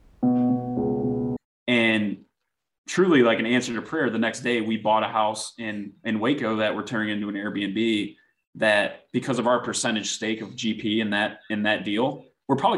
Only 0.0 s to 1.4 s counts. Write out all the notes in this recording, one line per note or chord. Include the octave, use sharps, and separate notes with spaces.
B2
B2
C#2
B2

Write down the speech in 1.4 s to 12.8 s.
And truly, like an answer to prayer, the next day we bought a house in in Waco that we're turning into an Airbnb. That because of our percentage stake of GP in that in that deal, we're probably